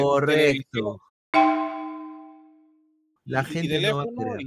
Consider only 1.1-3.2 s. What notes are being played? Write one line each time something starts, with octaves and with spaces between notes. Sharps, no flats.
D#4 E5 G5 C6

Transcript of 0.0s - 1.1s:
Correcto.